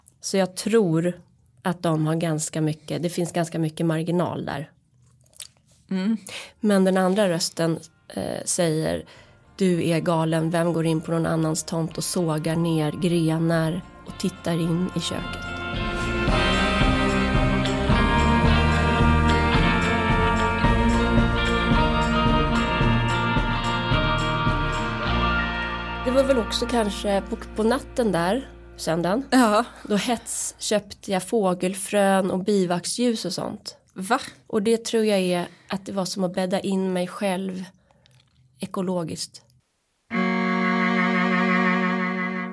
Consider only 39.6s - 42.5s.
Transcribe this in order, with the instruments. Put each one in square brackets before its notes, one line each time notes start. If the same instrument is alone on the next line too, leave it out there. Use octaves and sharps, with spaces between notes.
[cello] F#3 A#3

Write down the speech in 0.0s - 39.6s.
Så jag tror att de har ganska mycket, det finns ganska mycket marginal där. Men den andra rösten eh, säger du är galen, vem går in på någon annans tomt och sågar ner grenar och tittar in i köket. Det var väl också kanske på, på natten där, söndagen. ja. Då hets köpte jag fågelfrön och bivaxljus och sånt. Va? Och det tror jag är att det var som att bädda in mig själv ekologiskt.